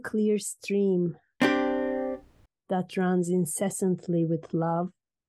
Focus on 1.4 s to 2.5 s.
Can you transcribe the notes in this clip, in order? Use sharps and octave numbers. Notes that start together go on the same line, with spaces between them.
C4 D4 G4